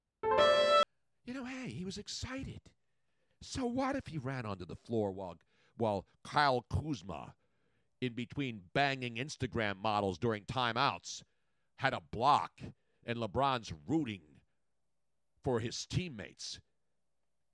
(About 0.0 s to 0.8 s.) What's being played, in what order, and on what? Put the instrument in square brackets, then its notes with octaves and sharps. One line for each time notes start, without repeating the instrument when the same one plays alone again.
[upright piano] A4
C5
[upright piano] D5 [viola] E5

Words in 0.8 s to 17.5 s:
You know, hey, he was excited. So what if he ran onto the floor while while Kyle Kuzma, in between banging Instagram models during timeouts, had a block and LeBron's rooting for his teammates.